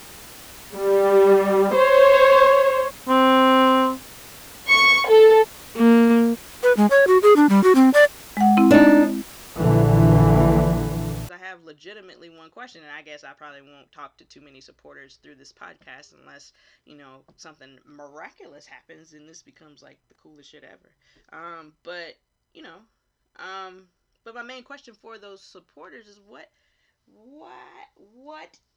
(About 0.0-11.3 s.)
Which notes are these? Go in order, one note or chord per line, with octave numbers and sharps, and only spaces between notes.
G3
C5 C#5
C4
C#6
A4
A#3
B4
G#3
C#5
F#4
G#4
D4
G3
F#4
C4
D5
G#3 F#5
C4 E4
D4 D#4
A#1 D3 E3